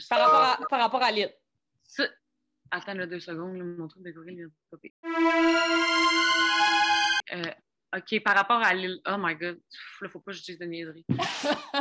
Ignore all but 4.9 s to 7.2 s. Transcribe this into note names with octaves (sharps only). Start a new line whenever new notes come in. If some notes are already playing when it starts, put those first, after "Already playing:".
E4
F6
C6
F#6
G#5
G6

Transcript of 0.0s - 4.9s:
par rapport à, par rapport à l'île. Attends, là, deux secondes, là, mon truc de gorille vient de.